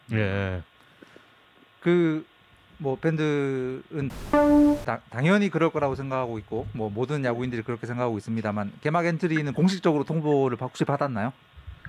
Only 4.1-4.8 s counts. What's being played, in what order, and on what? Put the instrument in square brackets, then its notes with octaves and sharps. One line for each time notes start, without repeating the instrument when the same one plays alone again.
[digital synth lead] D4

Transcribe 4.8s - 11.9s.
다- 당연히 그럴 거라고 생각하고 있고 뭐 모든 야구인들이 그렇게 생각하고 있습니다만 개막 엔트리는 공식적으로 통보를 혹시 받았나요?